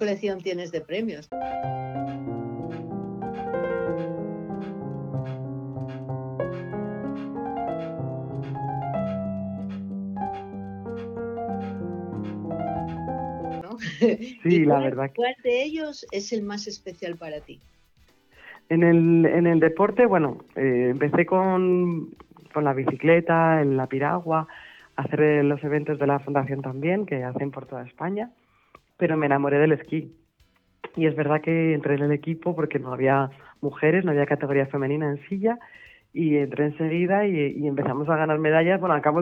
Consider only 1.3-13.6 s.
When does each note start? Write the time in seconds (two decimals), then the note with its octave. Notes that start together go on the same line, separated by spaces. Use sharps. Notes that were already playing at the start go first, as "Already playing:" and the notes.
1.32 C4 F5
1.41 G5
1.51 F5
1.63 C3 G5
1.95 C#4 F5
2.27 A#2
2.59 E3
2.91 G3
3.22 A#3 G5
3.38 G5
3.46 A#4
3.53 F3 C5
3.64 C5
3.70 A#4
3.80 A#4
3.86 E3 C5
4.18 G#3
4.49 G3
4.81 C#3
5.14 C3
5.45 C#4
5.76 C3
6.09 C3
6.40 F3 C#5
6.72 G#3
7.04 C#4
7.35 A#3 G#5
7.46 G5
7.57 F5
7.68 E3 E5
7.99 C3
8.30 C#3
8.55 G#5
8.63 C#3
8.68 G5
8.82 F5
8.94 G2 E5
9.26 G2
9.58 G2
9.90 G2
10.16 G#5
10.21 G3 G5
10.53 G2
10.86 A#3
11.17 A#3
11.37 F5
11.48 G2 G5
11.80 F3
12.12 G#2
12.44 E3
12.51 E5
12.59 F5
12.67 G5
12.75 E2 G#5
12.97 G#5
13.07 C4 G5
13.18 G#5
13.40 E3 G5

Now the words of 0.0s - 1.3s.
colección tienes de premios,